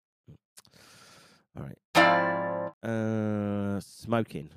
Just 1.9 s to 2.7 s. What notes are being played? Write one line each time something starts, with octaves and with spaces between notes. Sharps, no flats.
G#2 F3 C4 E4 D5 F5